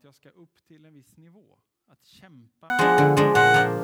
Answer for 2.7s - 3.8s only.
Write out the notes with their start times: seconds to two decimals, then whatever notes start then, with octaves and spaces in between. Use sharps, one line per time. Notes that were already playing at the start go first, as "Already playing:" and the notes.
Already playing: B3 F#5
2.79 F3 G#3 D4
2.98 D3
3.17 F3 G#3 D4
3.35 A#2 F#5
3.54 F3 A#3 D4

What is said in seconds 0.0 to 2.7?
jag ska upp till en viss nivå. Att kämpa